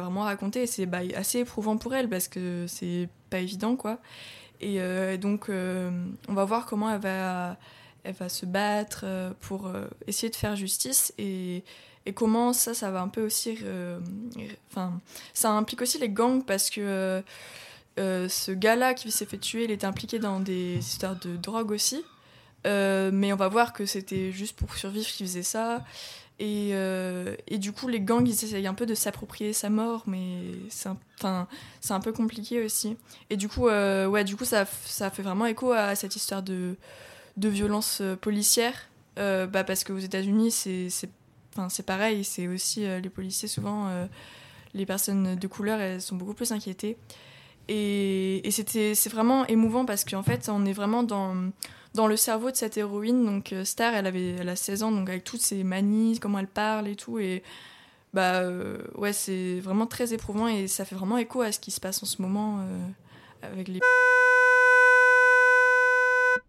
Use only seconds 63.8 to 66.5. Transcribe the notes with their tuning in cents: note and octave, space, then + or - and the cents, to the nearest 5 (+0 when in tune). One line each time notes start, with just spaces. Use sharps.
B4 +25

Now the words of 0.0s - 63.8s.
vraiment raconter c'est bah, assez éprouvant pour elle parce que c'est pas évident quoi et euh, donc euh, on va voir comment elle va elle va se battre euh, pour essayer de faire justice et et comment ça ça va un peu aussi enfin ça implique aussi les gangs parce que ce gars-là qui s'est fait tuer, il était impliqué dans des histoires de drogue aussi. Euh, mais on va voir que c'était juste pour survivre qu'il faisait ça. Et, euh, et du coup, les gangs, ils essayent un peu de s'approprier sa mort, mais c'est un, un peu compliqué aussi. Et du coup, euh, ouais, du coup ça, ça fait vraiment écho à cette histoire de, de violence policière. Bah, parce qu'aux États-Unis, c'est, pareil, c'est aussi les policiers, souvent, les personnes de couleur, elles sont beaucoup plus inquiétées. Et, et c'était, c'est vraiment émouvant parce qu'en fait, on est vraiment dans, dans le cerveau de cette héroïne. Donc, euh, Star, elle, avait, elle a 16 ans, donc avec toutes ses manies, comment elle parle et tout. Et bah, euh, ouais, c'est vraiment très éprouvant et ça fait vraiment écho à ce qui se passe en ce moment euh, avec les